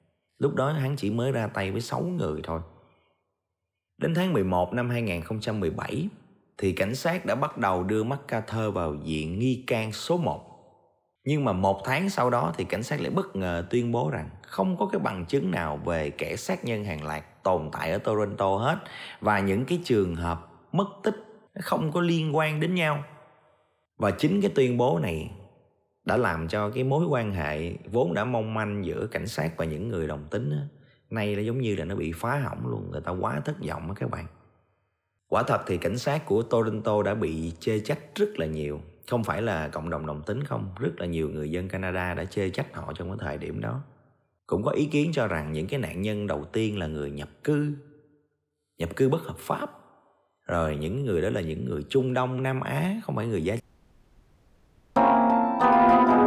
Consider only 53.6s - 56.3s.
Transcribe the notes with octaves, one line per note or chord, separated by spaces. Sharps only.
A#3 C4 C#4 E4
A5
A#3 B3 G4 B4
F4
B3 C4 F4
B2 G#3 E4